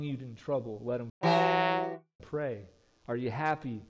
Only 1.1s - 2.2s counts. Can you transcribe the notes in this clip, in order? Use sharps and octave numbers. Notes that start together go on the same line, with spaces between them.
E3 F#3 F#4 G4